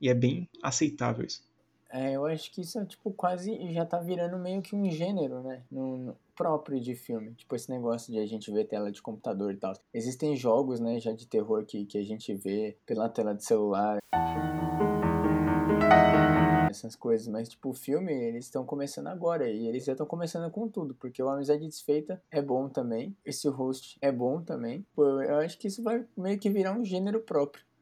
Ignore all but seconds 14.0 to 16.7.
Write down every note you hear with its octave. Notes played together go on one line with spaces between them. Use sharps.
E2 F#5 A5
D#3
E2
G#3
E2
D#3
E2
G#3
E5
E2 D#5 F#5
D#3
E2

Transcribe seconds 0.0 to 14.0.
E é bem aceitável isso. É, eu acho que isso é, tipo, quase já tá virando meio que um gênero, né? No, no, próprio de filme. Tipo, esse negócio de a gente ver tela de computador e tal. Existem jogos, né, já de terror que, que a gente vê pela tela de celular,